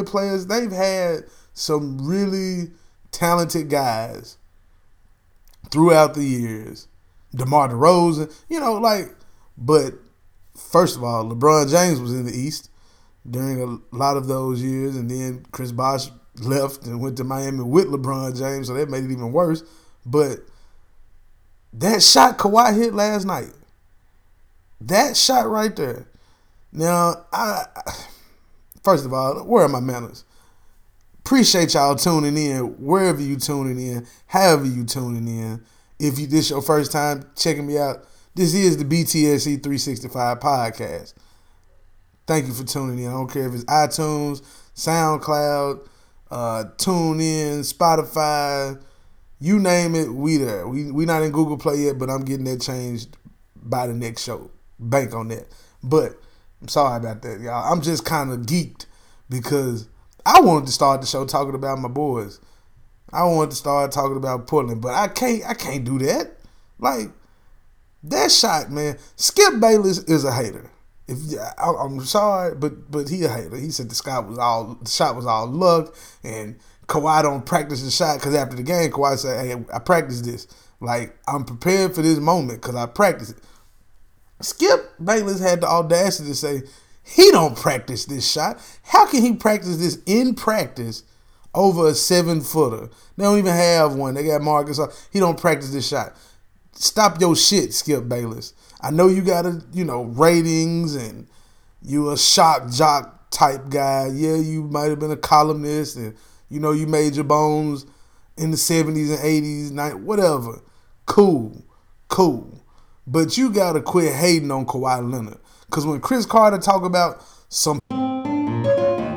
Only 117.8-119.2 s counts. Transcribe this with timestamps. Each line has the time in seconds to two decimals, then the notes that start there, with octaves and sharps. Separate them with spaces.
117.90 C4
118.25 D4
118.47 A#2
118.64 C#5
118.77 F4
118.98 D#2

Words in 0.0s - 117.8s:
players. They've had some really talented guys throughout the years. DeMar DeRozan, you know, like, but first of all, LeBron James was in the East during a lot of those years, and then Chris Bosh left and went to Miami with LeBron James, so that made it even worse. But that shot Kawhi hit last night, that shot right there. Now, I first of all, where are my manners? Appreciate y'all tuning in wherever you tuning in, however you tuning in. If you this your first time checking me out, this is the BTSE 365 podcast. Thank you for tuning in. I don't care if it's iTunes, SoundCloud, uh, TuneIn, Spotify, you name it, we there. We we not in Google Play yet, but I'm getting that changed by the next show. Bank on that. But I'm sorry about that, y'all. I'm just kind of geeked because I wanted to start the show talking about my boys. I wanted to start talking about Portland, but I can't. I can't do that. Like that shot, man. Skip Bayless is a hater. If I, I'm sorry, but but he. He said the shot was all the shot was all luck, and Kawhi don't practice the shot because after the game, Kawhi said, "Hey, I practiced this. Like I'm prepared for this moment because I practiced it." Skip Bayless had the audacity to say he don't practice this shot. How can he practice this in practice over a seven footer? They don't even have one. They got Marcus. He don't practice this shot. Stop your shit, Skip Bayless. I know you got a you know ratings and you a shock jock type guy. Yeah, you might have been a columnist and you know you made your bones in the seventies and eighties, night whatever. Cool, cool. But you gotta quit hating on Kawhi Leonard. Cause when Cris Carter talk about some